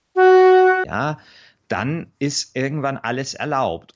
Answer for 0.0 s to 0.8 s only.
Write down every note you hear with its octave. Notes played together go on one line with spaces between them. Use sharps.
F#4